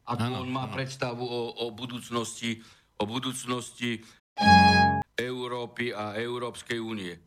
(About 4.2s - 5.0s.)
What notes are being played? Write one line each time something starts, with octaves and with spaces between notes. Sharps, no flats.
F#2 C#3 G#3 G#5